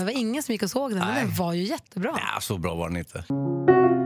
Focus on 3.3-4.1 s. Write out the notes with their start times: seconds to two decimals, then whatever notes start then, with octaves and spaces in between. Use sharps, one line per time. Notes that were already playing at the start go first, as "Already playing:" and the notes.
Already playing: C#3
3.45 F3
3.67 C3 F#4
3.83 F4